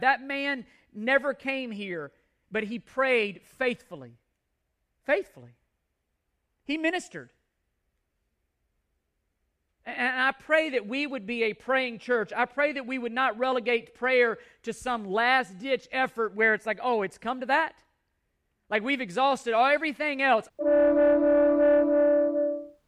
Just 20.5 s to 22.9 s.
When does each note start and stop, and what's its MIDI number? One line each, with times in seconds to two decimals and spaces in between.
20.61 22.70 62
20.61 22.70 64
20.61 22.70 74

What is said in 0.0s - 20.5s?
That man never came here, but he prayed faithfully. Faithfully. He ministered. And I pray that we would be a praying church. I pray that we would not relegate prayer to some last ditch effort where it's like, oh, it's come to that. Like we've exhausted all everything else.